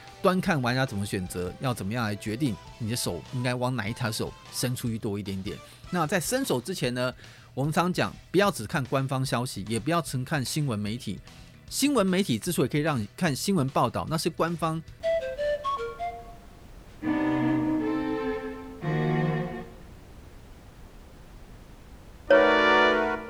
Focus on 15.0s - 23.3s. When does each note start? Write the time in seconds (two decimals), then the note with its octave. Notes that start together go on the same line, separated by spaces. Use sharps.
15.03 E5
15.21 C5
15.37 D5
15.64 C#6
15.78 A#4
15.99 F5
17.03 C3 B3 D4 D#4
17.82 C4 A4
18.82 D#3 F3 A#3 F#4
22.30 A3 D#4 F#4 A#4 B4 C#5 D5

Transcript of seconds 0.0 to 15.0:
端看玩家怎么选择，要怎么样来决定你的手应该往哪一条手伸出去多一点点。那在伸手之前呢，我们常讲不要只看官方消息，也不要只看新闻媒体。新闻媒体之所以可以让你看新闻报道，那是官方